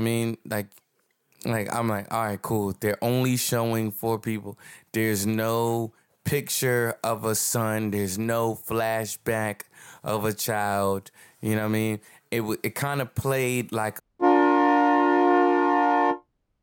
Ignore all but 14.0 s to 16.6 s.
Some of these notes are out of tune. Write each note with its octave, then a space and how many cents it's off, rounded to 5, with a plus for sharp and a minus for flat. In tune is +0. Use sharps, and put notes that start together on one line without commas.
D4 -15 F4 +35 A#4 +0